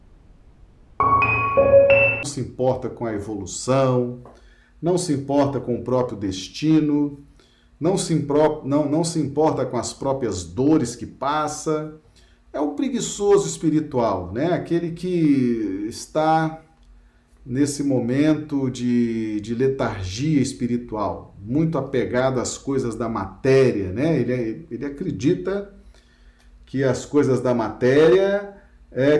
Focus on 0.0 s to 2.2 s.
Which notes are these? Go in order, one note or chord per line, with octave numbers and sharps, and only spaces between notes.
C#6
D#7
C#5
E7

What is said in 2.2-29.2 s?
se importa com a evolução, não se importa com o próprio destino, não se, não, não se importa com as próprias dores que passa. É o preguiçoso espiritual, né? aquele que está nesse momento de, de letargia espiritual, muito apegado às coisas da matéria. Né? Ele, ele acredita que as coisas da matéria é